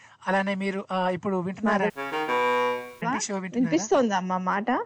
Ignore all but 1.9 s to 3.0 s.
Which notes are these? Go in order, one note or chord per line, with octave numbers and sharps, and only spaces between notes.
C#3
D#3
B2